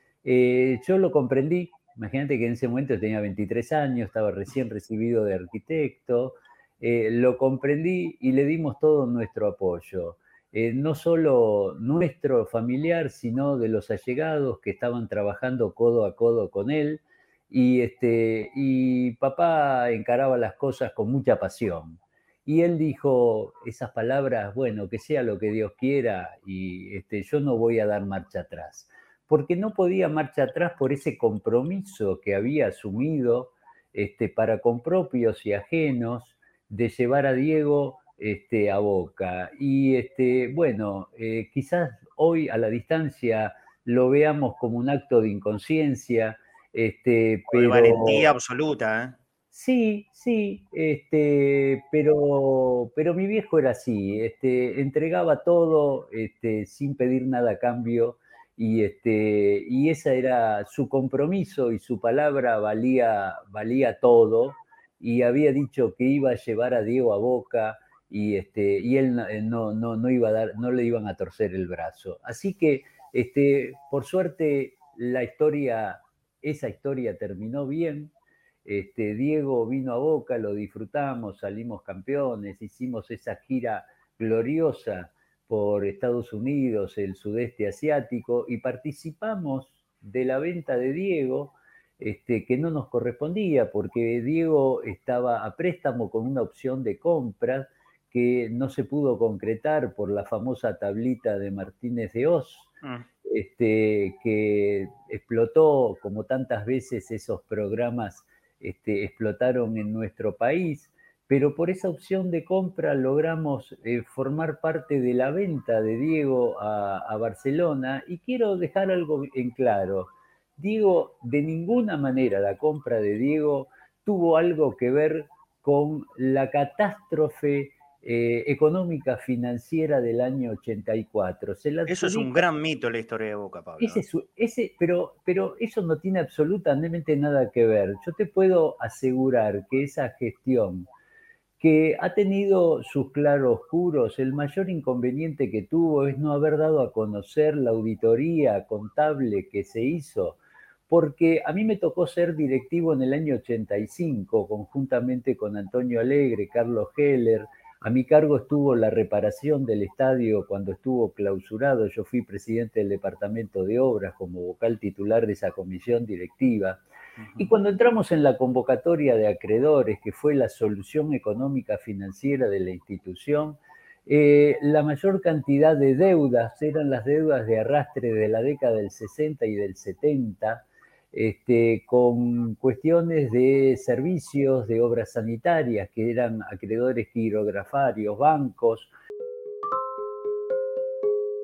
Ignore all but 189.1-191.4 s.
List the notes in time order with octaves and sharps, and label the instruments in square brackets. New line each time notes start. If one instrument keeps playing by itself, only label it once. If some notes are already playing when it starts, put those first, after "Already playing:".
Already playing: [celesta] G#4
B4
G#4
D6
C5 C6 E6
G#4
G#4
C5
C5
G#4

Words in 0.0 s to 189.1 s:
Eh, yo lo comprendí, imagínate que en ese momento tenía 23 años, estaba recién recibido de arquitecto, lo comprendí y le dimos todo nuestro apoyo. Eh, no solo nuestro familiar, sino de los allegados que estaban trabajando codo a codo con él. Y, este, y papá encaraba las cosas con mucha pasión. Y él dijo esas palabras, bueno, que sea lo que Dios quiera, y este, yo no voy a dar marcha atrás. Porque no podía marcha atrás por ese compromiso que había asumido este, para con propios y ajenos de llevar a Diego este, a Boca. Y este, bueno, eh, quizás hoy a la distancia lo veamos como un acto de inconsciencia, este, pero... valentía absoluta, ¿eh? Sí, sí, este, pero, pero mi viejo era así, este, entregaba todo este, sin pedir nada a cambio y, este, y ese era su compromiso y su palabra valía, valía todo y había dicho que iba a llevar a Diego a Boca, y, este, y él no, no, no, iba a dar, no le iban a torcer el brazo. Así que, este, por suerte, la historia, esa historia terminó bien. Este, Diego vino a Boca, lo disfrutamos, salimos campeones, hicimos esa gira gloriosa por Estados Unidos, el sudeste asiático, y participamos de la venta de Diego, este, que no nos correspondía, porque Diego estaba a préstamo con una opción de compra que no se pudo concretar por la famosa tablita de Martínez de Oz, mm. este, que explotó como tantas veces esos programas este, explotaron en nuestro país. pero por esa opción de compra logramos eh, formar parte de la venta de Diego a, Barcelona y quiero dejar algo en claro. Diego, de ninguna manera la compra de Diego tuvo algo que ver con la catástrofe eh, económica financiera del año 84. eso es un gran mito en la historia de Boca, Pablo. Ese, pero, pero eso no tiene absolutamente nada que ver. Yo te puedo asegurar que esa gestión que ha tenido sus claroscuros, el mayor inconveniente que tuvo es no haber dado a conocer la auditoría contable que se hizo, porque a mí me tocó ser directivo en el año 85, conjuntamente con Antonio Alegre, Carlos Heller, a mi cargo estuvo la reparación del estadio cuando estuvo clausurado. Yo fui presidente del Departamento de Obras como vocal titular de esa comisión directiva. Y cuando entramos en la convocatoria de acreedores, que fue la solución económica financiera de la institución, eh, la mayor cantidad de deudas eran las deudas de arrastre de la década del 60 y del 70, este, con cuestiones de servicios, de obras sanitarias, que eran acreedores girografarios, bancos,